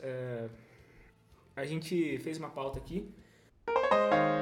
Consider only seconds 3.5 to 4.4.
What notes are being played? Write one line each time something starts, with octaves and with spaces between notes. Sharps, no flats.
A#4
C5
C#5
G#3 C5 D#5
D#3 C#5 F5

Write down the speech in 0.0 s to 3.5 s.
É, a gente fez uma pauta aqui